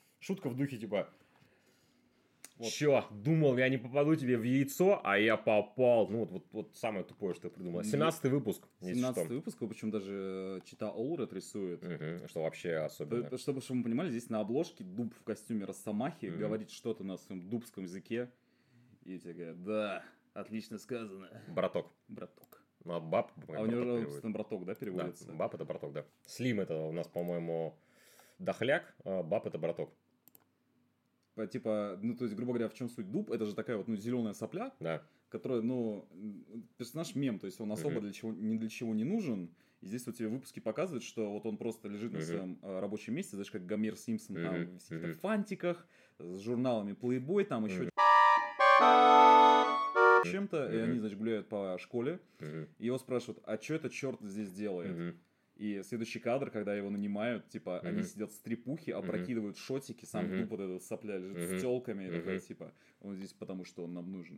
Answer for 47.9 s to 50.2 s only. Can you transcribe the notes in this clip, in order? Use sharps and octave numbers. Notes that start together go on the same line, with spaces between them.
D5 G#5 A#5 B5 D6
C#5 D5 G5 C6 C#6
B3 D4 A4 E5 F#5 D#6
C#6
F#4 A#4 D5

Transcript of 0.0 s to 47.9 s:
шутка в духе типа вот. Че, думал, я не попаду тебе в яйцо, а я попал. Ну, вот, вот, вот самое тупое, что я придумал. 17-й выпуск. 17 выпуск, причем даже Чита Олред рисует. Угу, что вообще особенно. Чтобы, чтобы вы понимали, здесь на обложке дуб в костюме Росомахи угу. говорит что-то на своем дубском языке. И тебе говорят, да, отлично сказано. Браток. Браток. Ну, а баб, А у него, собственно, браток, да, переводится? Да, баб это браток, да. Слим это у нас, по-моему, дохляк, а баб это браток. Типа, ну, то есть, грубо говоря, в чем суть дуб? Это же такая вот, ну, зеленая сопля, да. которая, ну, персонаж мем, то есть он особо угу. для чего, ни для чего не нужен. И здесь вот тебе выпуски показывают, что вот он просто лежит угу. на своем э, рабочем месте, знаешь, как Гомер Симпсон, угу. там, в каких-то фантиках, с журналами Playboy, там еще угу.